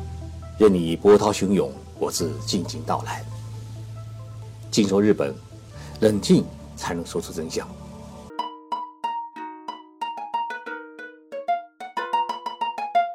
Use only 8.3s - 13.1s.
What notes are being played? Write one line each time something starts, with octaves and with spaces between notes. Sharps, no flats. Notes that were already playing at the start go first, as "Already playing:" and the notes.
Already playing: D#4 A#4
B5
B5
A#5
D#4 F#4
B5
A#5
G#5
A#5
B4
D#4 A#4 B4
B4
C#5
F5
F#5
F4 B4 B5
A#5
B5
B5
A#5
G#5
F5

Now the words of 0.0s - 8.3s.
任你波涛汹涌，我自静静到来。静说日本，冷静才能说出真相。